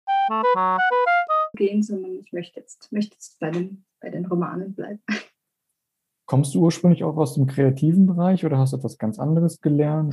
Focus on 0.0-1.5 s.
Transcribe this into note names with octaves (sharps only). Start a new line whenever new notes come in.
G5
A3
B4
F#3
F#5
B4
F5
D#5